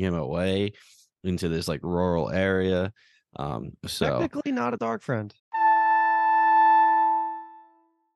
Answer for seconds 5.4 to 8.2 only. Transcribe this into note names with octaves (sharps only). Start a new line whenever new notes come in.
E4 A5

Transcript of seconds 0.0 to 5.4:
him away into this like rural area. Um, so Technically not a Darkfriend.